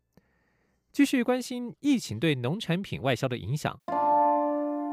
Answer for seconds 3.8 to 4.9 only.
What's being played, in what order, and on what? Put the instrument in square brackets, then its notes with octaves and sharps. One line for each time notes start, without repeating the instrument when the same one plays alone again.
[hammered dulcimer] D4 F4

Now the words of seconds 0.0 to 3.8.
继续关心疫情对农产品外销的影响。